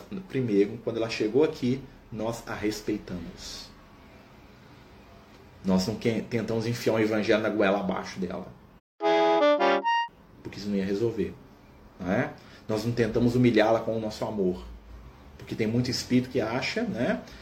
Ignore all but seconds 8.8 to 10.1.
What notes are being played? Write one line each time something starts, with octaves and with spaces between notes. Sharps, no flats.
E4 G#4
D4
G3 C#4 F4
A#5